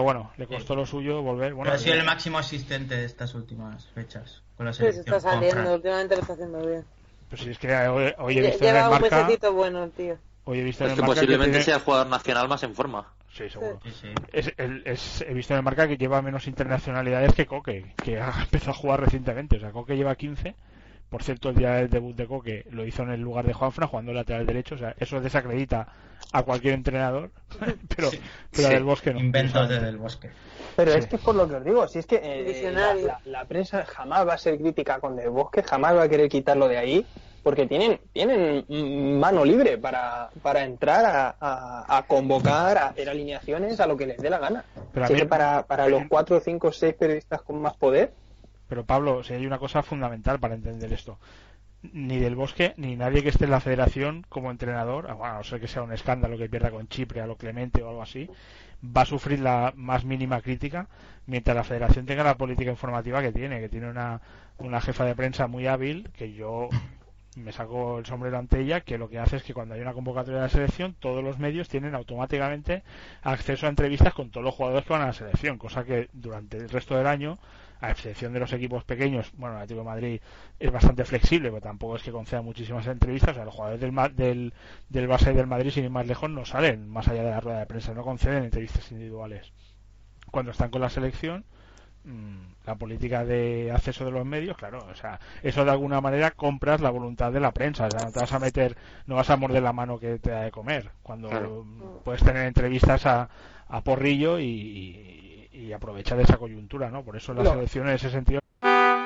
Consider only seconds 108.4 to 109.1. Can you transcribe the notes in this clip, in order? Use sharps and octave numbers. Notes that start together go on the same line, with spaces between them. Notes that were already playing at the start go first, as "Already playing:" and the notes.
B3 G4